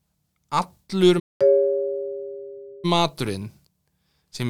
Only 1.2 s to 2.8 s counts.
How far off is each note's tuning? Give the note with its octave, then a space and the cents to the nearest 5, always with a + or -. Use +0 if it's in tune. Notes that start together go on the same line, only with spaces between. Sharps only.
G4 +40 C#5 +10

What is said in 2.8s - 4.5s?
maturinn sem